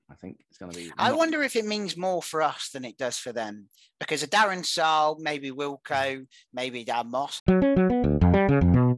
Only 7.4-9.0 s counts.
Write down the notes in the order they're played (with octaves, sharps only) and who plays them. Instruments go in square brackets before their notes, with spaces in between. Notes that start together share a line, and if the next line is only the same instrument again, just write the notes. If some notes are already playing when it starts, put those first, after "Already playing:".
[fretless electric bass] F#3
C#4
F#3
B3
D2
F2
G3
C#3
F2
B2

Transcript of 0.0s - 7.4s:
I think it's gonna be. I not- wonder if it means more for us than it does for them because a Darren Sarll, maybe Wilco, maybe Dan Moss.